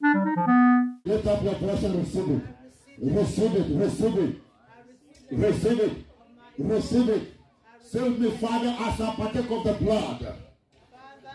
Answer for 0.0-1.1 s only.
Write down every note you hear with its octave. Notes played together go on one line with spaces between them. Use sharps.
D4
G3
D#4
F3
B3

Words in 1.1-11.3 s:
Lift up your voice and receive it. Receive it. Receive it. Receive it. Receive it. With me, Father, as I partake of the blood